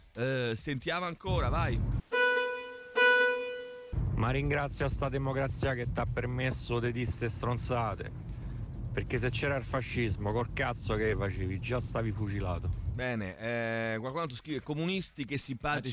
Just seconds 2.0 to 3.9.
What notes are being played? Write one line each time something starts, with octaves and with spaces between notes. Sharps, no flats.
B4
B4